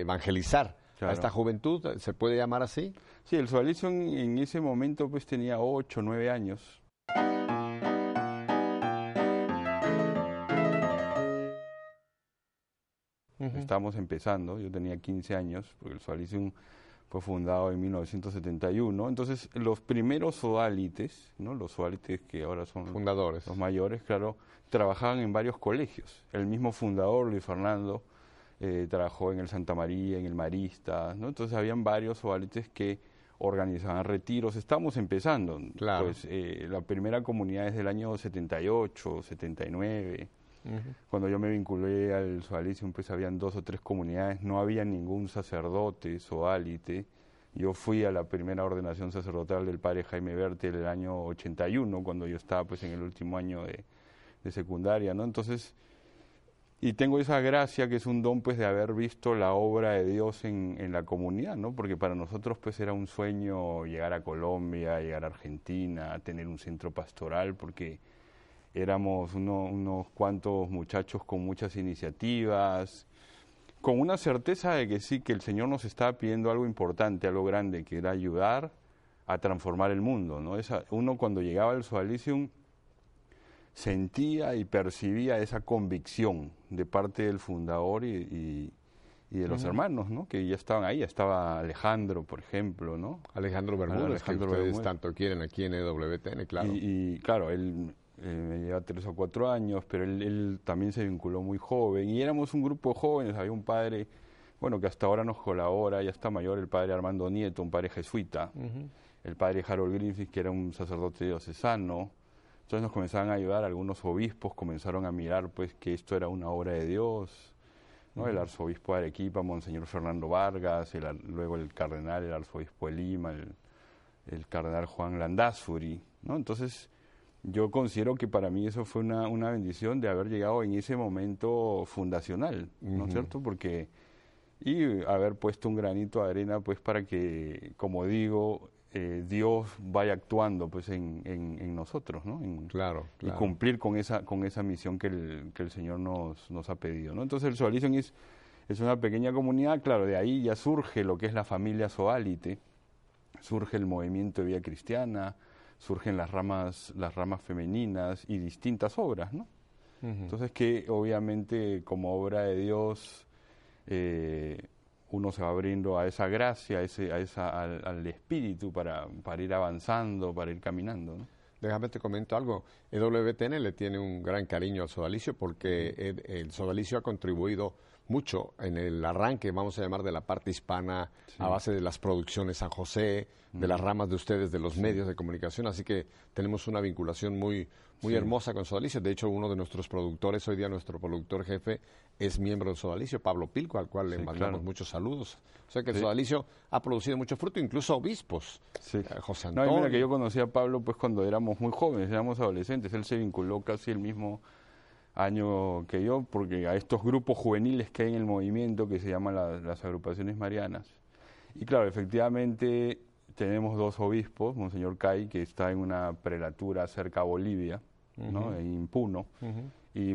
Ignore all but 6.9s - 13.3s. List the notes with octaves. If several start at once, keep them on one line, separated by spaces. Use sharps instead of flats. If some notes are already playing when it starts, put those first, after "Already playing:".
F5
G3 B3 D#4 F#5
A#2 G#5
G3 B3 D#4
A#2 F#5
G3 B3 D#4 G#5
A#2 G5
G3 B3 D#4
F2
E5
C#3 E3 A3 D#5
D#5
F2 D5
C#3 E3 A3 F5
E5
D#5
E5
F2 D#5
D5
D#5
D5
C#3 D#5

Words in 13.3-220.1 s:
estábamos empezando, yo tenía 15 años, porque el Sodalicio fue fundado en 1971, entonces los primeros sodalites, ¿no? los sodalites que ahora son fundadores, los mayores, claro, trabajaban en varios colegios. El mismo fundador, Luis Fernando, eh, trabajó en el Santa María, en el Marista, ¿no? entonces habían varios sodalites que organizaban retiros. Estamos empezando. Claro. Pues, eh, la primera comunidad es del año 78, 79. Cuando yo me vinculé al Soalicium, pues habían dos o tres comunidades, no había ningún sacerdote soalite. Yo fui a la primera ordenación sacerdotal del padre Jaime Berti el año 81, cuando yo estaba pues en el último año de, de secundaria, ¿no? Entonces, y tengo esa gracia que es un don pues de haber visto la obra de Dios en, en, la comunidad, ¿no? Porque para nosotros pues era un sueño llegar a Colombia, llegar a Argentina, tener un centro pastoral, porque éramos unos cuantos muchachos con muchas iniciativas, con una certeza de que sí, que el Señor nos estaba pidiendo algo importante, algo grande, que era ayudar a transformar el mundo, ¿no? Esa, uno cuando llegaba al Sualicium sentía y percibía esa convicción de parte del fundador y, de los hermanos, ¿no? Que ya estaban ahí, estaba Alejandro, por ejemplo, ¿no? Alejandro Bermúdez, que ustedes tanto quieren aquí en EWTN, claro. Y, claro, él eh, me lleva tres o cuatro años, pero él, también se vinculó muy joven y éramos un grupo de jóvenes, había un padre, bueno, que hasta ahora nos colabora, ya está mayor, el padre Armando Nieto, un padre jesuita, el padre Harold Griffith, que era un sacerdote diocesano, entonces nos comenzaban a ayudar, algunos obispos comenzaron a mirar pues que esto era una obra de Dios, ¿no? El arzobispo de Arequipa, Monseñor Fernando Vargas, luego el cardenal, el arzobispo de Lima, el, cardenal Juan Landazuri, ¿no? Entonces yo considero que para mí eso fue una, una bendición de haber llegado en ese momento fundacional, ¿no es cierto? Porque y haber puesto un granito de arena pues para que, como digo, eh, Dios vaya actuando pues en, en, nosotros, ¿no? claro, Y cumplir con esa, con esa misión que el, que el Señor nos, nos ha pedido, ¿no? Entonces el Soalition es, es una pequeña comunidad, claro, de ahí ya surge lo que es la familia Soalite, surge el movimiento de vida cristiana, surgen las ramas, las ramas femeninas y distintas obras, ¿no? Entonces que obviamente como obra de Dios eh, uno se va abriendo a esa gracia, a ese, a esa, al, espíritu para, para, ir avanzando, para ir caminando. ¿no? Déjame te comento algo. EWTN le tiene un gran cariño al sodalicio porque el, el sodalicio ha contribuido mucho en el arranque, vamos a llamar, de la parte hispana, a base de las producciones San José, de las ramas de ustedes, de los medios de comunicación, así que tenemos una vinculación muy, muy hermosa con Sodalicio. De hecho, uno de nuestros productores, hoy día nuestro productor jefe, es miembro de Sodalicio, Pablo Pilco, al cual le mandamos muchos saludos. O sea que Sodalicio ha producido mucho fruto, incluso obispos. Eh, José Antonio. No, mira que yo conocí a Pablo pues cuando éramos muy jóvenes, éramos adolescentes, él se vinculó casi el mismo año que yo, porque a estos grupos juveniles que hay en el movimiento, que se llaman las agrupaciones marianas. Y claro, efectivamente tenemos dos obispos, Monseñor Cay, que está en una prelatura cerca a Bolivia, ¿no? en Puno, y